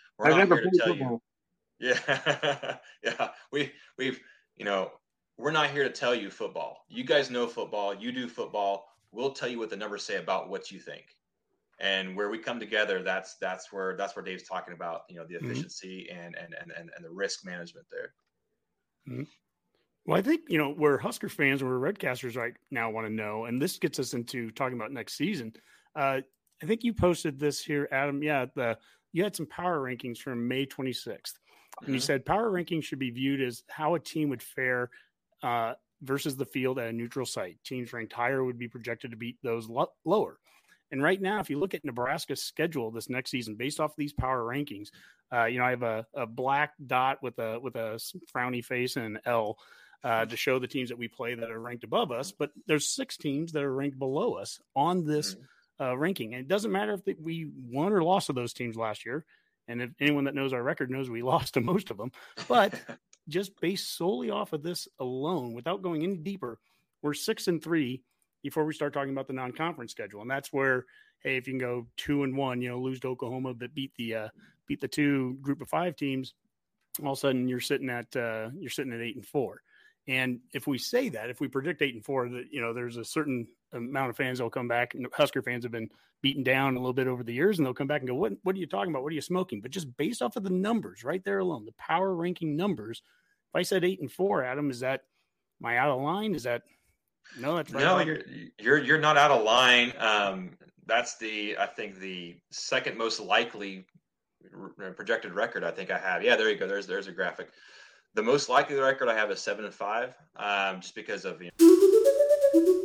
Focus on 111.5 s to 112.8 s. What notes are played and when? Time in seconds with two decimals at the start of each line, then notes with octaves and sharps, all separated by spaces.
111.60 E4
111.68 F#4
111.80 G4
111.92 A4
112.05 C#5
112.17 D5
112.29 D5
112.41 C#5
112.53 E4
112.66 F#4